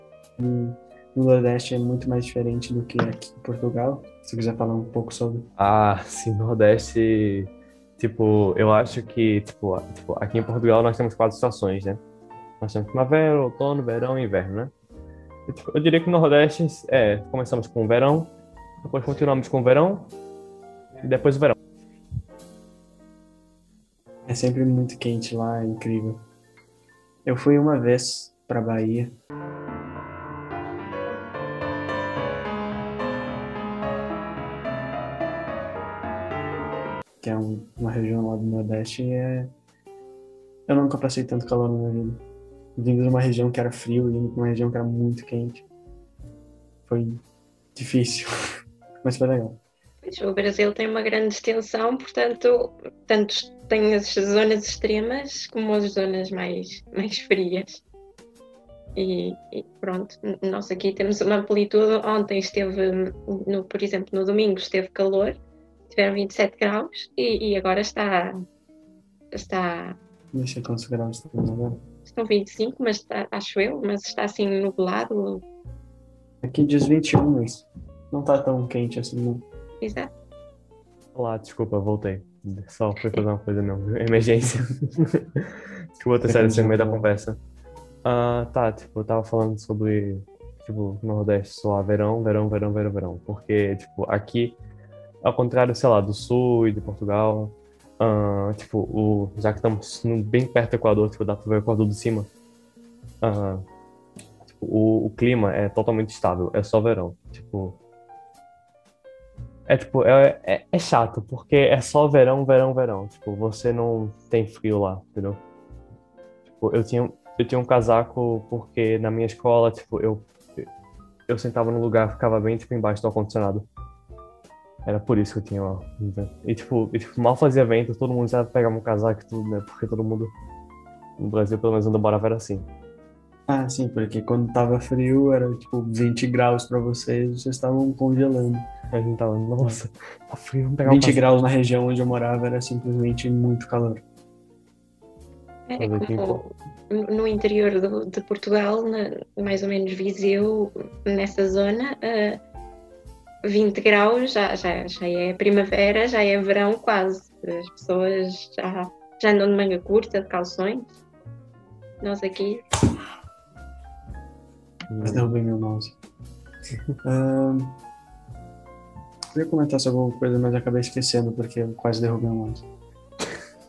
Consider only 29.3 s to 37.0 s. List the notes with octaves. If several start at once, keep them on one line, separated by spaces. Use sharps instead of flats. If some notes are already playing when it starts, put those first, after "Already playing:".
Already playing: F#1 D3
F3
F2
F#1
D3
G2 F4 G4
G3
B4 C#5
A#3
D3 C5 D5
G2 C5 D5
G3 C5 D5
C#2 B4 C#5
G#3
C#2
B2 C5 D5
C#2
G#3
C#2 C#5 D#5
E3
C#2
C3 D5 E5
C#2 D#5 F5
E3 D5 E5
F#2 C#5 D#5
G3 G#4 A#4
F#2 F4
D3 G4 A4
G#4 A#4
F#2
A#4 C5
G3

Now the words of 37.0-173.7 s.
que é um- uma região lá do Nordeste, e é... eu nunca passei tanto calor na minha vida. Vindo de uma região que era frio e pra uma região que era muito quente. Foi difícil, mas foi legal. O Brasil tem uma grande extensão, portanto, tanto tem as zonas extremas como as zonas mais, mais frias. E, e pronto, nós aqui temos uma amplitude. Ontem esteve, no, por exemplo, no domingo esteve calor, tiveram 27 graus e, e agora está, está, Não sei quantos graus estamos agora. estão 25, mas está, acho eu, mas está assim nublado. Aqui diz 21, mas não tá tão quente assim, não. Exato. Olá, desculpa, voltei. Só fui fazer uma coisa mesmo, emergência. desculpa ter saído assim no meio da conversa. Ah, tá, tipo, eu tava falando sobre, tipo, Nordeste só verão, verão, verão, verão, verão. Porque, tipo, aqui, ao contrário, sei lá, do Sul e de Portugal, ah, tipo, o, já que estamos no- bem perto do Equador, tipo, dá pra ver o Equador de cima, ah, tipo, o, o clima é totalmente estável, é só verão. Tipo, é tipo, é, é, é chato, porque é só verão, verão, verão. Tipo, você não tem frio lá, entendeu? Tipo, eu tinha, eu tinha um casaco porque na minha escola, tipo, eu, eu sentava num lugar, ficava bem, tipo, embaixo do ar-condicionado. Era por isso que eu tinha, ó. E, tipo, e, tipo, mal fazia vento, todo mundo já pegava um casaco e tudo, né? Porque todo mundo, no Brasil, pelo menos onde eu morava, era assim. Ah, sim, porque quando tava frio era tipo 20 graus pra vocês, vocês estavam congelando. A gente tava, nossa, tá frio, vamos pegar um 20 casaco. graus na região onde eu morava era simplesmente muito calor. É como no interior do- de Portugal, na- mais ou menos Viseu, nessa zona, ah, 20 graus já, já, já é primavera, já é verão quase. As pessoas já, já andam de manga curta, de calções. Nós aqui, Mas derrubei meu mouse. Ahn, eu ia comentar sobre alguma coisa, mas acabei esquecendo porque eu quase derrubei o mouse.